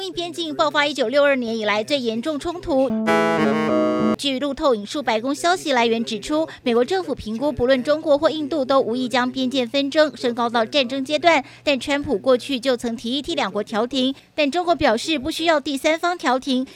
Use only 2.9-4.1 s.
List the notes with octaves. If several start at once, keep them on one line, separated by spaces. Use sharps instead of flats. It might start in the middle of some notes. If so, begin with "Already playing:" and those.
Already playing: A3
E3 G#4
D#3 A3
C#3
D#3
B2 D#4
A3